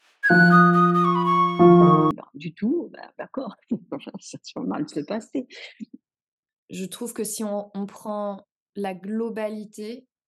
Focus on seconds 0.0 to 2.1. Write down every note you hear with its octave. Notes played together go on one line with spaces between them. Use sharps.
G#6
F3 F4 F#6
D#6
D#6
D#6
C#6
B5
C#6
F3 F4
D#3 D#4